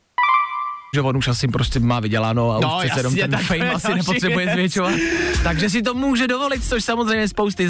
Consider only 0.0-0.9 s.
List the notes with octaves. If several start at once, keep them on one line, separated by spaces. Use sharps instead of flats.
B5
D6
C6
D6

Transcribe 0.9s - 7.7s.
že on už asi prostě má vyděláno a No, už jasně, ten tak fame asi nepotřebuje zvětšovat. Takže si to může dovolit, což samozřejmě spousty